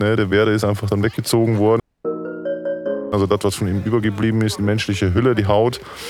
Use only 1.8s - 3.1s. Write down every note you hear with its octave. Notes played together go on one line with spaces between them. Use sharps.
F3 A#3 D#4 F#4 A#4
B4
C#5
C#5
G#3 C#4 E4 G#4 C5 C#5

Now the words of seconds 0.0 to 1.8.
Ne? Der Wärter ist einfach dann weggezogen worden.